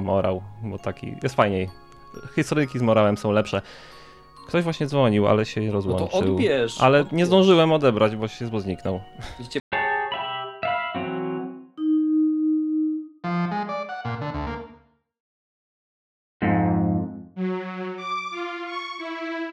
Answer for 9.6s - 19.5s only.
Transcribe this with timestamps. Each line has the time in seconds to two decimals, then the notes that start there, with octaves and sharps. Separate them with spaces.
9.73 G4 G#4 C#5 A5
10.12 G4 E5 B5
10.63 E5 F5 B5
10.95 E3 F#3 C4 F#4
11.78 D#4
13.24 F3
13.51 G#3
13.69 D5
13.89 F#5
14.05 A#2
14.21 D3
14.34 D2
14.47 A#3
16.42 F2 G#2
17.35 F#3
17.96 D6
18.30 F4
18.65 C#6
18.98 E4